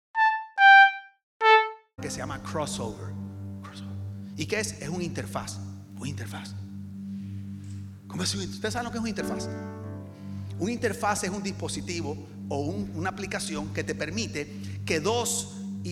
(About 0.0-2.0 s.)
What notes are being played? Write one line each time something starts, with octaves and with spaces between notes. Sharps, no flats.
A5
G5
A4